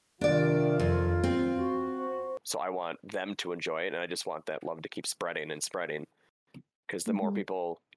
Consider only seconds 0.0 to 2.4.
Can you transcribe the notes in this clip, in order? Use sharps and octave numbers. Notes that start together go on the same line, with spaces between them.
C3 D#3 D4 F4 D5
F2
C4
F#4
C5